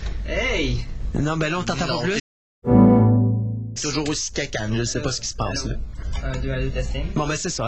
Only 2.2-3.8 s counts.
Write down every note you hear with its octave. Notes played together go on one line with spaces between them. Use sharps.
A1 A2 G3 B3